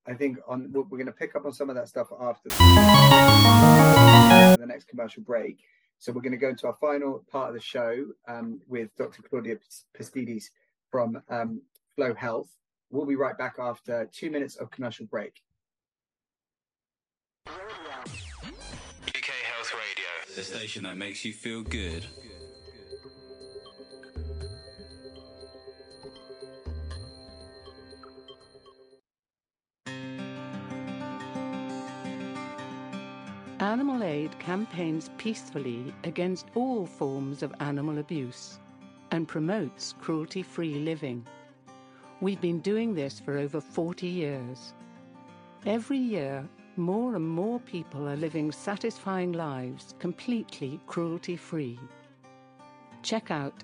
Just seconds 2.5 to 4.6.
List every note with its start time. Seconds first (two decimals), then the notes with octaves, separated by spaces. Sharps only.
2.60 F2 B5
2.77 G#3
2.89 B5
2.94 C#3 C#6
3.02 B5
3.11 C#4 A#5
3.28 G#2 C#6
3.45 A#3
3.62 D#3
3.79 C#4
3.96 A#2 B5
4.07 A#5
4.13 A#3 B5
4.30 F#3 G#5